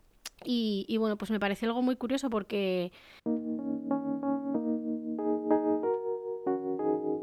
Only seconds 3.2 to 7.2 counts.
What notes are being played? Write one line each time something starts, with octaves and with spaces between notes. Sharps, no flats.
A#3 D#4
C#4
C#4
C#4
A#3 D#4
D#4 G#4
D#4 G#4
F#4 A#4
C#4 F#4
D#4 G#4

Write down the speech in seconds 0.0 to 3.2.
Y, bueno, pues me pareció algo muy curioso porque,